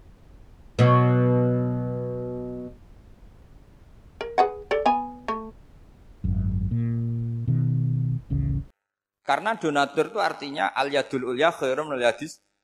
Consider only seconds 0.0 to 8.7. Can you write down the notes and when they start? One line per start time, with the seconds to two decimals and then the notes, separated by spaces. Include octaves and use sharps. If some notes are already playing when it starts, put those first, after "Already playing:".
0.79 B2 F#3 F#4
4.21 A#4
4.38 G#4 B4 F#5
4.71 A4 D5
4.86 B3 G#5
5.28 A3
6.24 G#1 F#2
6.71 A#2
7.48 B2 D#3
8.30 D1 A1 C#3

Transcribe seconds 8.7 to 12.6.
Karena donatur itu artinya al yadul ulya khairum al